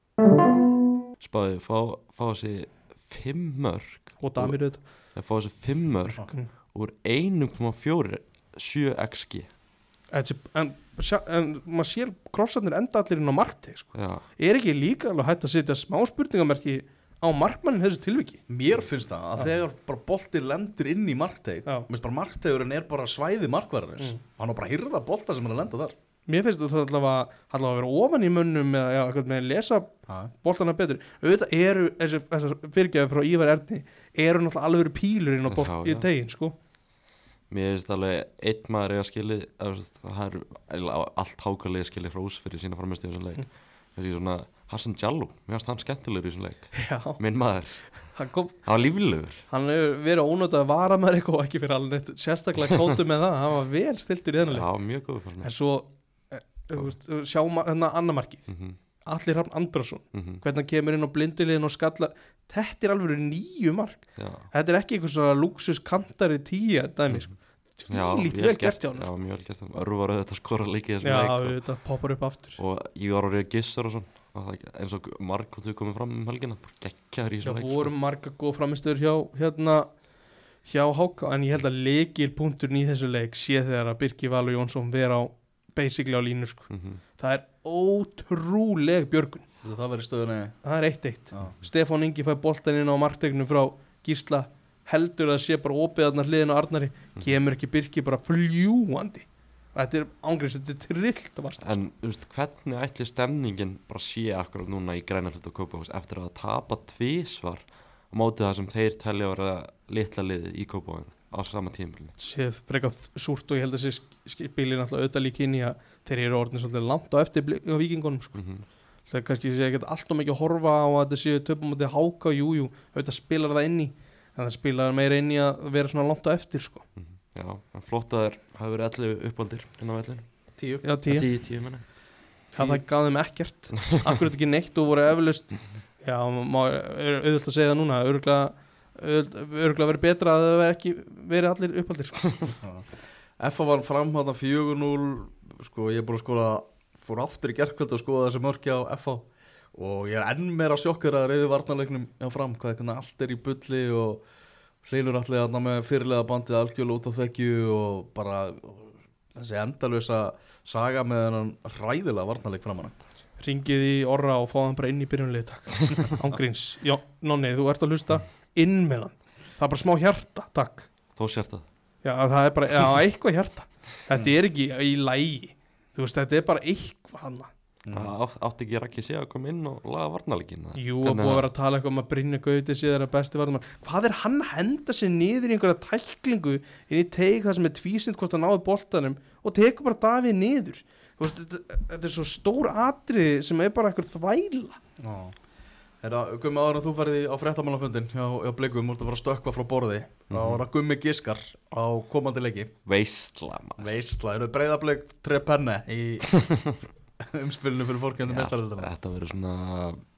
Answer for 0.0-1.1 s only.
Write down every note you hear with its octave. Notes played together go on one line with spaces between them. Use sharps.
A3
G3
D3
F4
B3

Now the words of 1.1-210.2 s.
spáði, fá, fá þessi fimm mörg og Damir auðvitað þeir fá þessi fimm mörg Mm. úr 1,4 7 xg Þessi, en, sjá- en maður sér krossarnir enda allir inn á markteg sko. er ekki líka alveg hægt að setja smá spurningamerki á markmannin þessu tilviki Mér finnst það að þegar bara bolti lendur inn í markteg Já. Mér finnst bara marktegurinn er bara svæði markvarðarins Mm. Hann er bara að hýrða bolta sem er að lenda þar mér finnst þetta allavega, allavega að vera ofan í mönnum eða já, eitthvað með að lesa ha. boltana betur. Auðvitað eru þessar fyrirgjafi frá Ívar Erni eru náttúrulega alveg pílur inn á Já, í tegin sko. mér finnst alveg einn maður eiga skilið að, veist, það er allt hákalið skilið hrós fyrir sína framist í þessum leik. Þessi svona Hassan Jallu mér finnst hann skemmtilegur í þessum leik. Já, minn maður, hann kom hann var líflegur. Hann hefur verið ónótað að vara með eitthvað og ekki fyrir alveg sérstaklega kótu með það. Hann var vel stiltur í þennan leik. Já, sjá hérna annamarkið. Mm -hmm, Allir Hrafn Andrason. Mm -hmm, hvernig hann kemur inn á blindulegin og skallar þetta er alveg nýju mark. Já, þetta er ekki eitthvað svona luxus kantari tíja dæmi, Mhm. sko. tvílít vel gert. hjá hann Já, sko. mjög vel gert. Hjá hann Örvar auðvitað skora líka í þessum Já, leik þetta poppar upp aftur. Og, og ég var orðið gissur og svona. Eins og marg og þau komið fram um helgina bara geggjaður í Já, þessum leik voru marga góð framistöður hjá hérna hjá Háka, en ég held að leikil punkturinn í þessu leik sé þegar að Birki Valur Jónsson vera á basically á línu sko. mm -hmm. það er ótrúleg björgun. Það verður stöðunni það er eitt eitt. Já. Stefán Ingi fær boltan inn á marktegnum frá Gísla. Heldur að sé bara opiðarnar hliðin á Arnari. Kemur ekki Birki bara fljúandi þetta er ángriðs, þetta er trillt að varst En þú veist, hvernig ætli stemningin bara sé akkurat núna í græna hlut og Kópavóks eftir að tapa tvísvar á móti það sem þeir telja að vera litla liði í Kópavóks á sama tímafélni séð frekar súrt og ég held að sé spilir náttúrulega auðvitað líka inn í að þeir eru orðin svolítið langt á eftir á vikingunum sko. mm -hmm. það er kannski alltaf mikið að horfa á að þetta séu töpum átti háka, jú, jú, auðvitað spilar það inn í en það spilar meira inn í að vera svona langt á eftir sko. Já, en flott að þeir hafi verið 11 uppaldir inn á vellinu Tíu. Já, tíu, 10, 10 menni það, það gaf þeim ekkert. Akkurat ekki neitt og voru eflust já, má, er auðvitað að segja það núna örgulega örgulega verið betra að það veri ekki verið allir uppaldir sko. FA var fram hátta 4-0 Sko ég er búin að skoða Fór aftur í gerkvöld að skoða þessi mörki á FA Og ég er enn meira sjokkur að reyði varnarleiknum Já fram, hvað allt er í bulli Og hleinur allir að ná með fyrirlega bandið algjörlega út á þekkju Og bara þessi endalösa saga með hennan hræðilega varnarleik framanna ringið í orra og fá hann bara inn í byrjunlið takk, ángríns já, nonni, þú ert að hlusta inn með hann. Það er bara smá hjarta, takk. Þó sért það já, það er bara, já, eitthvað hjarta. Þetta er ekki í lægi þú veist, þetta er bara eitthvað hann. Það átt- átti ekki Raki sé að koma inn og laga varnarleikin jú, og búið að vera að tala eitthvað um að Brynja Gauti síðan að besti varðum hvað er hann að henda sér niður í einhverja tæklingu inn í teik það sem er tvísind hvort að náðu boltanum og tekur bara Davíð niður? Þú veist, þetta, þetta er svo stór atriði sem er bara einhver þvæla. Já Herra, Gummi áður en þú ferði á fréttamálafundin hjá, hjá Blikum, múltu að fara að stökkva frá borði þá var það Gummi Giskar á komandi leiki. Veistla maður. Veistla, eru breyðablik tre penne í umspilinu fyrir fólkjöndu Já, mestaröldina Þetta verður svona